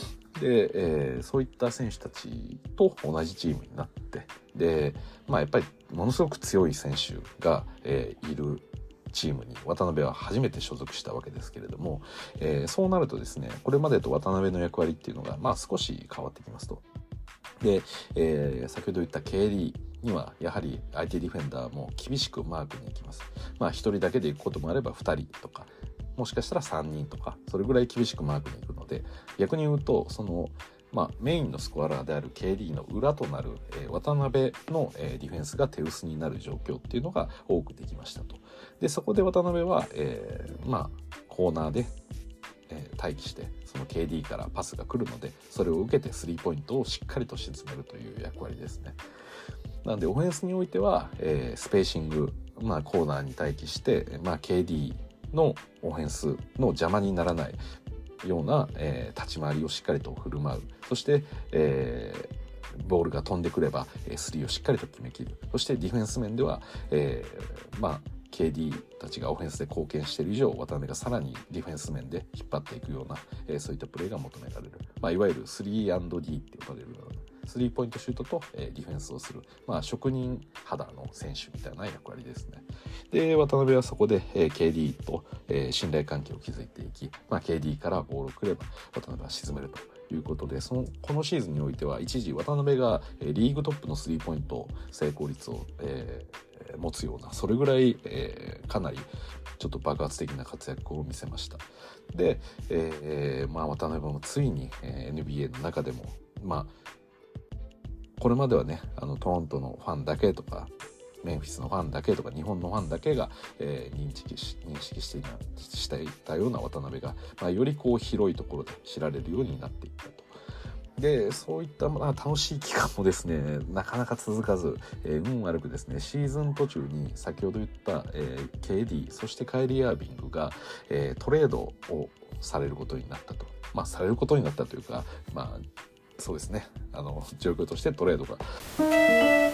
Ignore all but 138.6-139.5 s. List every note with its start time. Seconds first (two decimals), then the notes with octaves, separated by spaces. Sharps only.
138.79 D#4
138.91 E5
139.08 A#3
139.21 D4 B6 F#7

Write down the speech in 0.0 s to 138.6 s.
で、えー、そういった選手たちと同じチームになって、で、まあやっぱりものすごく強い選手が、えー、いるチームに渡辺は初めて所属したわけですけれども、えー、そうなるとですね、これまでと渡辺の役割っていうのが、まあ少し変わってきますと。で、えー、先ほど言った KD にはやはり相手ディフェンダーも厳しくマークに行きます。まあ1人だけで行くこともあれば2人とか、もしかしたら3人とか、それぐらい厳しくマークに行くので、逆に言うと、その、まあ、メインのスコアラーである KD の裏となる、えー、渡辺の、えー、ディフェンスが手薄になる状況っていうのが多くできましたと。で、そこで渡辺は、えー、まあ、コーナーで、え、待機して、その KD からパスが来るので、それを受けてスリーポイントをしっかりと沈めるという役割ですね。なんで、オフェンスにおいては、えー、スペーシング、まあ、コーナーに待機して、まあ、KD のオフェンスの邪魔にならないような、えー、立ち回りをしっかりと振る舞う。そして、えー、ボールが飛んでくれば、えー、スリーをしっかりと決めきる。そしてディフェンス面では、えー、まあ、KD たちがオフェンスで貢献している以上、渡辺がさらにディフェンス面で引っ張っていくような、えー、そういったプレーが求められる。まあ、いわゆる 3&D って呼ばれるようなスリーポイントシュートと、えー、ディフェンスをする、まあ、職人肌の選手みたいな役割ですね。で、渡辺はそこで、えー、KD と、えー、信頼関係を築いていき、まあ、KD からボールをくれば渡辺は沈めると いうことで、その、このシーズンにおいては一時渡辺が、えー、リーグトップのスリーポイント成功率を、えー、持つような、それぐらい、えー、かなりちょっと爆発的な活躍を見せました。で、えー、まあ渡辺もついに、え、NBA の中でも、まあ、これまではね、あの、トロントのファンだけとか、メンフィスのファンだけとか、日本のファンだけが、えー、認識し、認識していたような渡辺が、まあ、よりこう広いところで知られるようになっていったと。で、そういった、まあ、楽しい期間もですね、なかなか続かず、えー、運悪くですね、シーズン途中に先ほど言った、えー、KD、そしてカイリー・アービングが、えー、トレードをされることになったと。まあ、されることになったというか、まあ、そうですね、あの、状況としてトレードが